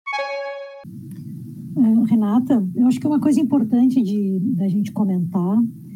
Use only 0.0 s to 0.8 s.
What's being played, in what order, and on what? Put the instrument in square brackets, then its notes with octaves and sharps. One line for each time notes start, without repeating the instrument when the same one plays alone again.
[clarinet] C#6
G#5
C#5